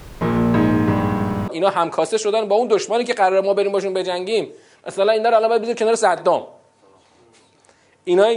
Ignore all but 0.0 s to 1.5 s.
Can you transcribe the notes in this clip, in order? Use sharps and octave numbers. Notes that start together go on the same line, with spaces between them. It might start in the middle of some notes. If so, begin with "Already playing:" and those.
A#1 A#2
G#2
G2